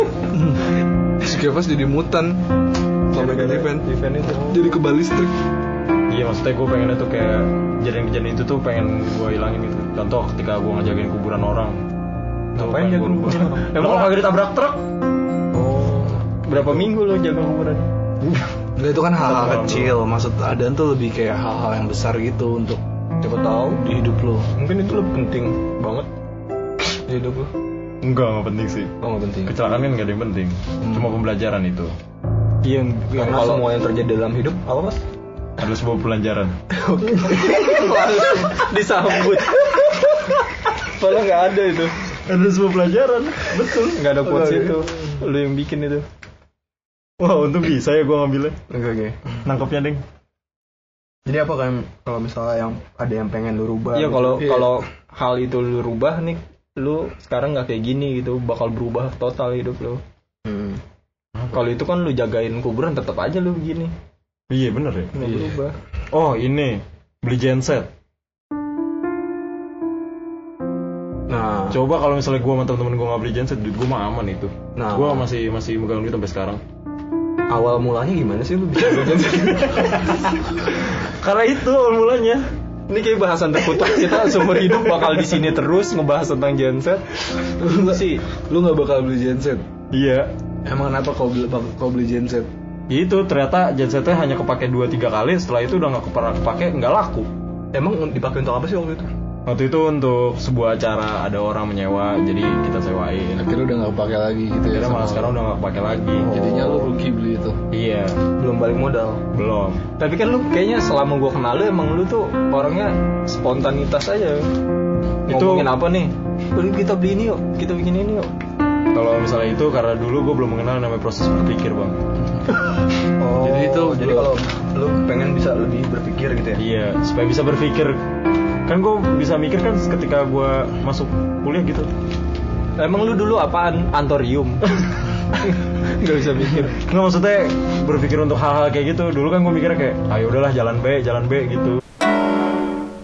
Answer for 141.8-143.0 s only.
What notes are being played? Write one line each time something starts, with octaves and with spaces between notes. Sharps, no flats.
F#3 G#3 D4 E4 F#4 A#4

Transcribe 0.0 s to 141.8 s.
si Kevas jadi mutan selama ikut event Event itu. jadi ke listrik iya maksudnya gue pengennya tuh kayak kejadian-kejadian itu tuh pengen gue hilangin gitu contoh ketika gue ngejagain kuburan orang Ngapain pengen jaga rubah. kuburan orang? emang kalau kagak ditabrak truk Oh. Berapa minggu lu jaga kuburan? Enggak itu kan hal-hal kecil. Maksud Adan tuh lebih kayak hal-hal yang besar gitu untuk siapa tahu di hidup lu. Mungkin itu lebih penting banget di hidup lu. Enggak enggak penting sih. Oh nggak penting. Kecelakaan kan gak ada yang penting. Cuma pembelajaran itu. Iya, yang karena kalau semua yang terjadi dalam hidup apa mas? Adalah sebuah pelajaran disambut. Padahal nggak ada itu. ada sebuah pelajaran. Betul, nggak ada quotes itu. Lu yang bikin itu. Wah untung bisa ya gue ngambilnya. Oke oke. Nangkepnya ding. Jadi apa kan kalau misalnya yang ada yang pengen lu rubah Iya gitu? kalau kalau hal itu lu rubah nih, lu sekarang nggak kayak gini gitu, bakal berubah total hidup lu. Hmm. Kalau itu kan lu jagain kuburan tetap aja lu begini, iya bener ya? Nggak berubah. oh ini beli genset. Nah. Coba kalau misalnya gue sama temen-temen gue nggak beli genset duit gue mah aman itu. Nah. gue masih masih megang duit sampai sekarang awal mulanya gimana sih lu? Bisa belajar karena itu awal mulanya. Ini kayak bahasan terputus kita seumur hidup bakal di sini terus ngebahas tentang genset. lu nggak sih? Lu nggak bakal beli genset iya. Emang kenapa kau beli kau beli genset itu ternyata gensetnya hanya kepake 2-3 kali. Setelah itu udah nggak kepake nggak laku. Emang dipakai untuk apa sih waktu itu waktu itu untuk sebuah acara ada orang menyewa jadi kita sewain. Akhirnya udah nggak pakai lagi gitu ya akhirnya malah sekarang udah nggak pakai lagi. Jadinya lu rugi beli itu? Iya. Belum balik modal? Belum. Tapi kan lu kayaknya selama gua kenal lu emang lu tuh orangnya spontanitas aja. Itu- Ngomongin apa nih? Udah kita beli ini yuk, kita bikin ini yuk. kalau misalnya itu karena dulu gue belum mengenal namanya proses berpikir bang. Oh. Jadi itu jadi kalau lu pengen bisa lebih berpikir gitu ya? Iya supaya bisa berpikir kan gue bisa mikir kan ketika gue masuk kuliah gitu. Emang lu dulu apaan? Antorium. Gak bisa mikir. nggak maksudnya berpikir untuk hal-hal kayak gitu. Dulu kan gue mikirnya kayak ayo udahlah jalan B jalan B gitu.